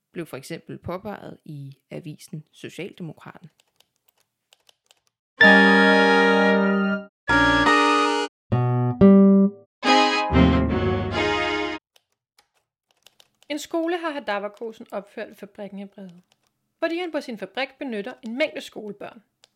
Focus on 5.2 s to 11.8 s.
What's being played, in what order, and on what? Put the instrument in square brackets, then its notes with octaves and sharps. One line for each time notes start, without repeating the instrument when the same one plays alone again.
[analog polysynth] G3 D#5 F6 [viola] C#4 G#5 [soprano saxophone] A#4 [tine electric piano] A6
[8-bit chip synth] A#1 C#4 [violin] D4 [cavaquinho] A#4 [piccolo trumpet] G#6
[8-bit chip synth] G#4 A#4 F#6 [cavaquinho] A#5 [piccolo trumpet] D#6
[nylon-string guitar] B2
G3
[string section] C4 D#4 G#4 D#5 G#5 B5
D#2 A2 C3 F3 A#3 C4
G1 D#2 F#3
D#4 F4 G#4